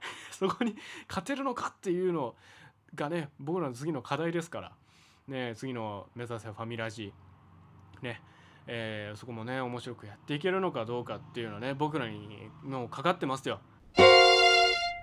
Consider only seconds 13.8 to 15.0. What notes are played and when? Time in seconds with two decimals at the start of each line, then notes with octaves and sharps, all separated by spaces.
13.98 F#4 A#4 C5 F5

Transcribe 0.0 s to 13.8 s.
そこに勝てるのかっていうのがね僕らの次の課題ですから。ね次の目指せファミラジ。ねえーそこもね面白くやっていけるのかどうかっていうのはね僕らにのかかってますよ。